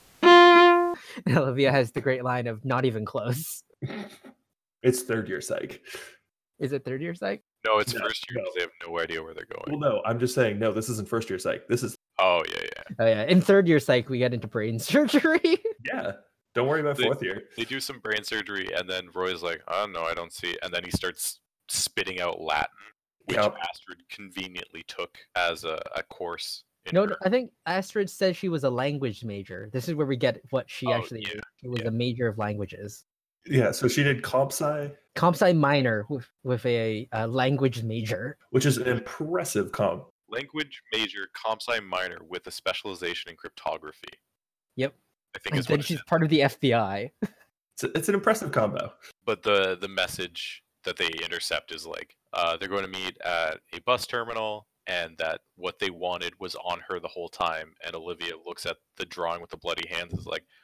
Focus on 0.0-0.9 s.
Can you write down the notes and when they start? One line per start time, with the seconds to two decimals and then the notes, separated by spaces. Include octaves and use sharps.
0.24 F4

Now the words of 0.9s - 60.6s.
And Olivia has the great line of "Not even close." It's third year psych. Is it third year psych? No, it's No, first year no. they have no idea where they're going. Well, no, I'm just saying, no, this isn't first year psych. This is, Oh yeah, yeah. Oh yeah, in third year psych we get into brain surgery. yeah. Don't worry about They- fourth year. They do some brain surgery, and then Roy's like, "Oh no, I don't see." And then he starts spitting out Latin, which Yep. Astrid conveniently took as a, a course. In no, her- no, I think Astrid said she was a language major. This is where we get what she Oh, actually yeah, did. She was yeah. a major of languages. Yeah, so she did comp sci, Comp sci minor with, with a, a language major. which is an impressive comp. language major, comp sci minor with a specialization in cryptography. Yep. I think And is then what she's part of the FBI. It's, a- it's an impressive combo. But the the message that they intercept is like uh, they're going to meet at a bus terminal, and that what they wanted was on her the whole time. And Olivia looks at the drawing with the bloody hands, and is like,